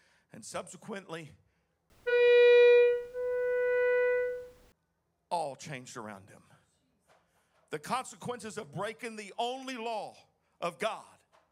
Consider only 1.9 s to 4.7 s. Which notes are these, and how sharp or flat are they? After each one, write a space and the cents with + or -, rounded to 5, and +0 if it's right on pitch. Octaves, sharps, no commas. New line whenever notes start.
B4 -35
B4 +0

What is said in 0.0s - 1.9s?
and subsequently,